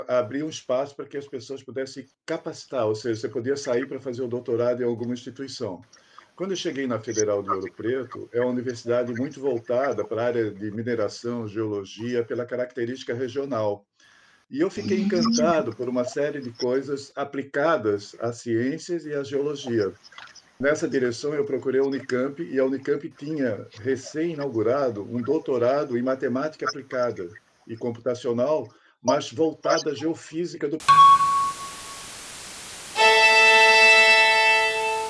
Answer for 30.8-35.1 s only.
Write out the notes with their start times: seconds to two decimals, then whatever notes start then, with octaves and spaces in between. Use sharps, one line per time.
30.88 C#6
32.96 A4 E5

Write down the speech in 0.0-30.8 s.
abria um espaço para que as pessoas pudessem capacitar, ou seja, você podia sair para fazer o doutorado em alguma instituição. Quando eu cheguei na Federal de Ouro Preto, é uma universidade muito voltada para a área de mineração, geologia, pela característica regional. E eu fiquei encantado por uma série de coisas aplicadas às ciências e à geologia. Nessa direção, eu procurei a Unicamp e a Unicamp tinha recém-inaugurado um doutorado em matemática aplicada e computacional mas voltada à geofísica do